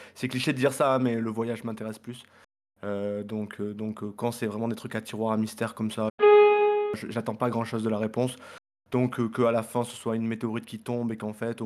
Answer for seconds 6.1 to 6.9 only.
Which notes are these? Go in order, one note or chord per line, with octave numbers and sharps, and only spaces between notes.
G#4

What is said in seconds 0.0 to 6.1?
c'est cliché de dire ça, hein, mais le voyage m'intéresse plus. Euh, donc, euh, euh, quand c'est vraiment des trucs à tiroir à mystère comme ça,